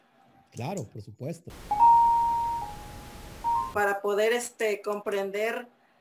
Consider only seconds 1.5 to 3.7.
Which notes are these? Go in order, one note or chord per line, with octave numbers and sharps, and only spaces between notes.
G#5
A#5
G#5
A#5
C6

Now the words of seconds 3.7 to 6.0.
Para poder este, comprender